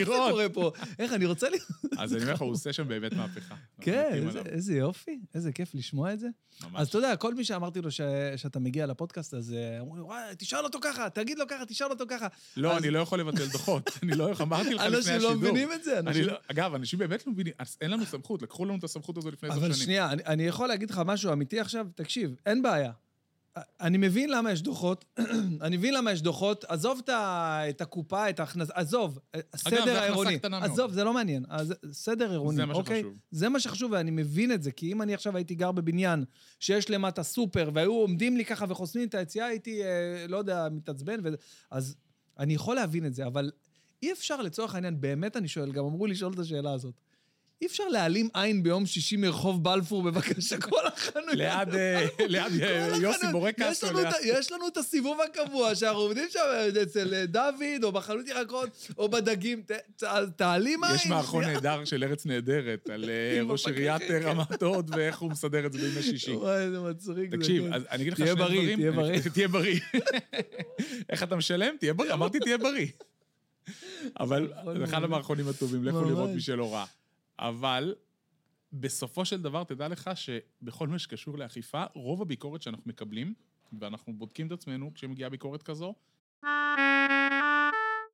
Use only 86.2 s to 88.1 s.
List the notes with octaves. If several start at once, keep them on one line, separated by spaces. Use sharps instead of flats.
D4
C#4
C#4
C#4
D4
A4